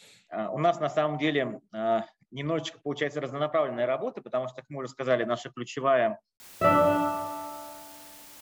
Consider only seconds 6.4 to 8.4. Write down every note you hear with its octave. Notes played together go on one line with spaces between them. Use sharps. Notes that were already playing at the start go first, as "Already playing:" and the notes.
D4 E5